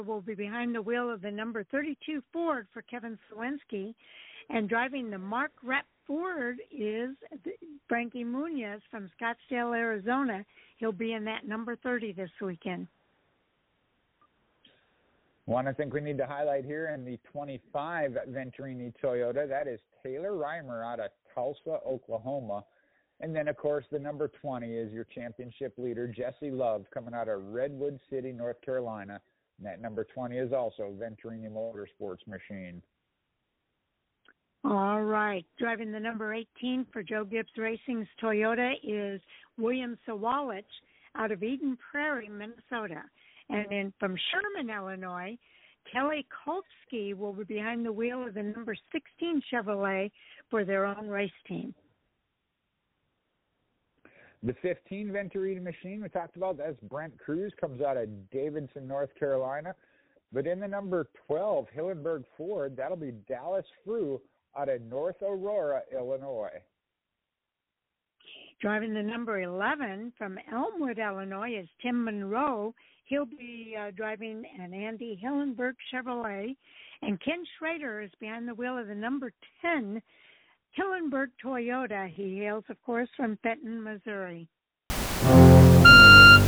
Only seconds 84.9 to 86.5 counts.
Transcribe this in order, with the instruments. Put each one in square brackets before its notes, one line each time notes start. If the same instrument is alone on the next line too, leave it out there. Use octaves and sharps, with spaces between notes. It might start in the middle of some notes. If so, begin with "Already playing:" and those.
[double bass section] F2 C3
[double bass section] G1 [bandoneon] F6